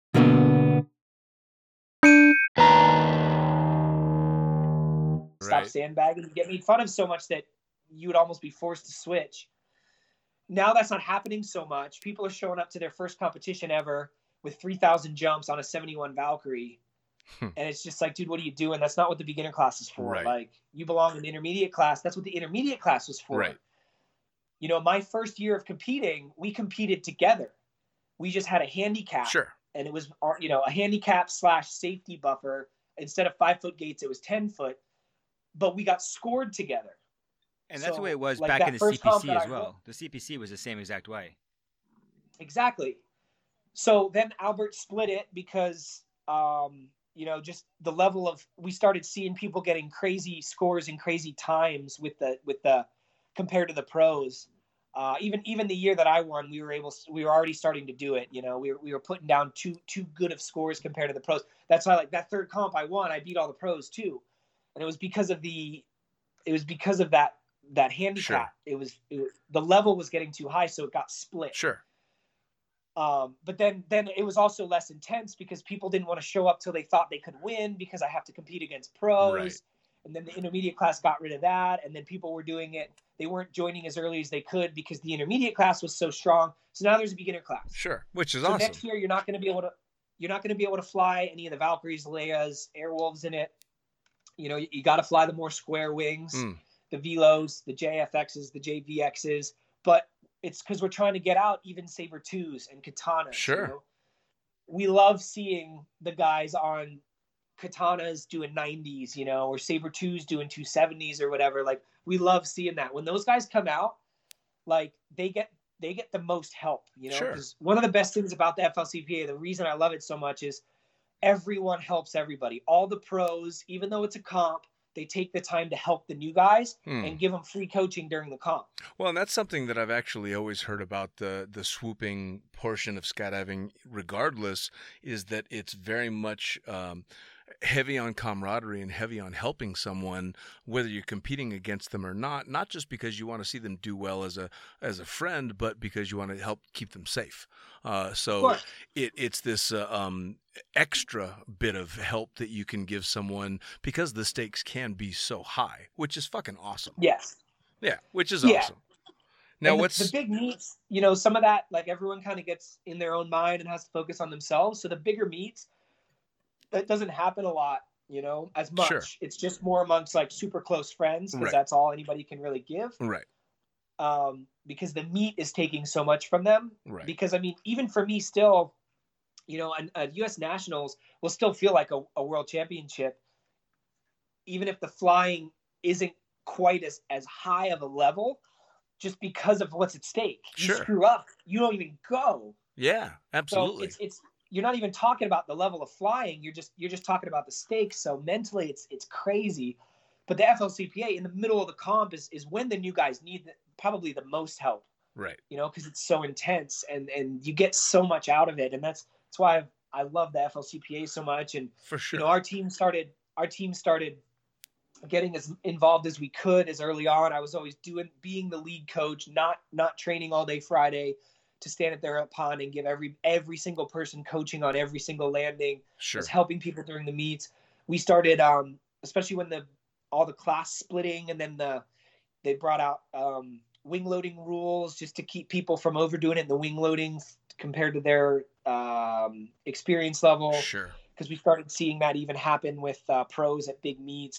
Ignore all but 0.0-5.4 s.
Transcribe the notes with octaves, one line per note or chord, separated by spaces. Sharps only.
B2 D3 A#3 B3 C#4 D4
D4 G6 C#7 D#7
D#2 D4 B4 A#5